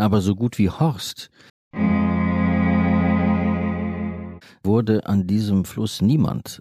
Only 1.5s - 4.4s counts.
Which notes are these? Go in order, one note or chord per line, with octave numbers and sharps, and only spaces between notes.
F2 G#3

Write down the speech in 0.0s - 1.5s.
Aber so gut wie Horst